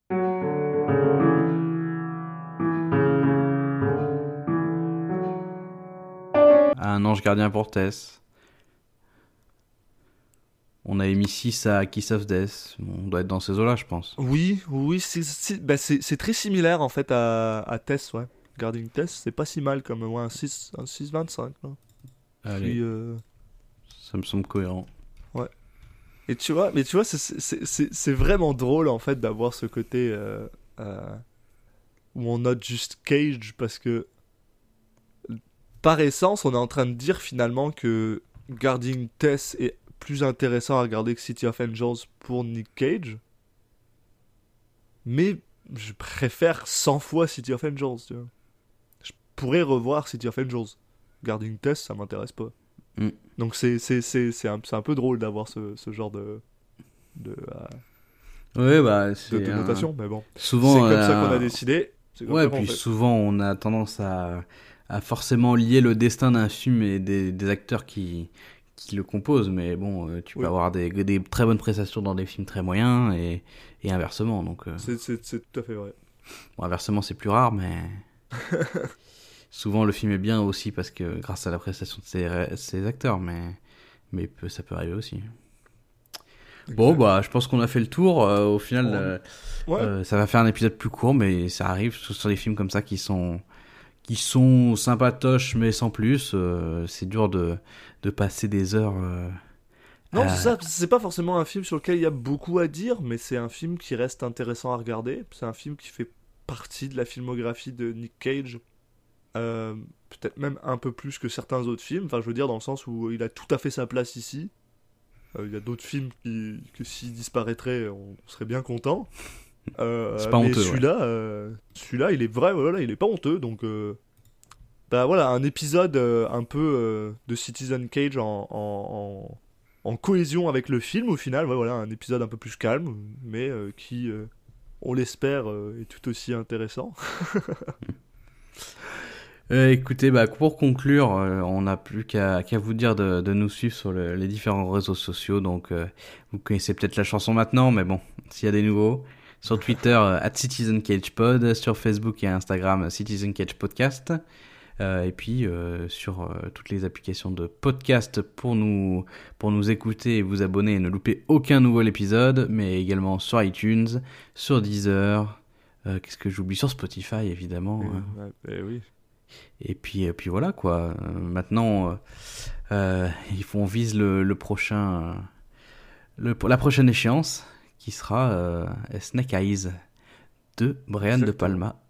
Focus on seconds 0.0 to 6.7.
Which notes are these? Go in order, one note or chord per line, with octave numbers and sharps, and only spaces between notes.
F#3
D3
D3
C#3
D3
E3
E3
C#3
C#3
C#3
D3
E3
F#3
D4
C#4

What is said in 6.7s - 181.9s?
à Un Ange Gardien pour Tess. On avait mis 6 à Kiss of Death. On doit être dans ces eaux-là, je pense. Oui, oui, c'est- c'est très similaire en fait à, à Tess, ouais. Guarding Tess, c'est pas si mal comme ouais, un 6, un 6,25 là. Allez, Puis, euh, ça me semble cohérent. Et tu vois, mais tu vois, c'est- vraiment drôle en fait d'avoir ce côté euh, euh, où on note juste Cage parce que par essence, on est en train de dire finalement que Guarding Tess est plus intéressant à regarder que City of Angels pour Nick Cage. Mais je préfère 100 fois City of Angels, tu vois. Je pourrais revoir City of Angels. Guarding Tess, ça m'intéresse pas. Mm. Donc c'est c'est c'est c'est un, c'est un peu drôle d'avoir ce, ce genre de de, euh, Ouais, bah, c'est de notation, mais bon. Souvent, C'est comme ça euh, qu'on a décidé. c'est Ouais, ça puis fait. souvent on a tendance à, à forcément lier le destin d'un film et des, des acteurs qui, qui le composent, mais bon, euh, tu peux Oui. avoir des, des très bonnes prestations dans des films très moyens et, et inversement. Donc, euh, C'est- tout à fait vrai. bon, inversement c'est plus rare, mais souvent le film est bien aussi parce que grâce à la prestation de ses, acteurs, mais, mais peut- ça peut arriver aussi. Bon, bah, je pense qu'on a fait le tour. euh, au final, Ouais. euh, Ouais. ça va faire un épisode plus court, mais ça arrive sur des films comme ça qui sont qui sont sympatoches mais sans plus. euh, c'est dur de de passer des heures. euh, Non, à- c'est ça. C'est pas forcément un film sur lequel il y a beaucoup à dire, mais c'est un film qui reste intéressant à regarder. C'est un film qui fait partie de la filmographie de Nick Cage. Euh, Peut-être même un peu plus que certains autres films. Enfin, je veux dire, dans le sens où il a tout à fait sa place ici. Il y a d'autres films qui, que s'ils disparaîtraient, on serait bien content. Euh, C'est pas mais honteux, ouais. Celui-là, euh, celui-là, il est vrai, voilà, il est pas honteux. Donc, euh, bah voilà, un épisode euh, un peu de Citizen Cage en, en, en- en cohésion avec le film au final. Ouais, voilà, un épisode un peu plus calme, mais qui, on l'espère, est tout aussi intéressant. Écoutez, bah, pour conclure, on n'a plus qu'à vous dire de, de nous suivre sur le- les différents réseaux sociaux. Donc, vous connaissez peut-être la chanson maintenant, mais bon, s'il y a des nouveaux, sur Twitter, euh, at CitizenCagePod, sur Facebook et Instagram, Citizen Cage Podcast. Euh, et puis euh, sur euh, toutes les applications de podcast pour nous, pour nous écouter et vous abonner et ne louper aucun nouvel épisode, mais également sur iTunes, sur Deezer, euh, qu'est-ce que j'oublie? Sur Spotify évidemment. hein. Oui. Et puis, et puis voilà quoi. Euh, maintenant, euh, euh, il faut on vise le, le prochain, euh, le, la prochaine échéance qui sera euh, Snake Eyes de Brian De. Palma.